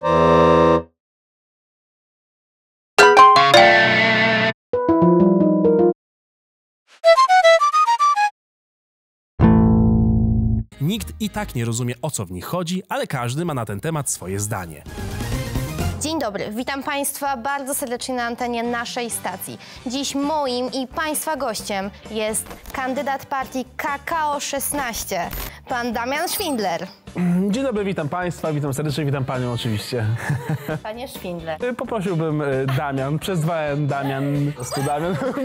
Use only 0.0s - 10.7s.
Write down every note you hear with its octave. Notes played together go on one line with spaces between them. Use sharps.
E2 E3 C5 D5 A#5
B3 G#4 F5 B5 F6 G6
G5 C6
C#3 F5
B1 A3 F4 D5 G5
B4
E4
F3
G3
D#4
A#4
F4
E5
C6
F#5
E5
D6
D#6
A#5
D6
G#5
E1 A1 E3 A3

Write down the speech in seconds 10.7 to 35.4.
Nikt i tak nie rozumie o co w nich chodzi, ale każdy ma na ten temat swoje zdanie. Dzień dobry, witam Państwa bardzo serdecznie na antenie naszej stacji. Dziś moim i Państwa gościem jest kandydat partii KKO 16, pan Damian Szwindler. Dzień dobry, witam Państwa, witam serdecznie, witam Panią oczywiście. Panie Szwindler. Y, Poprosiłbym y, Damian, przez dwa N Damian, po prostu Damian,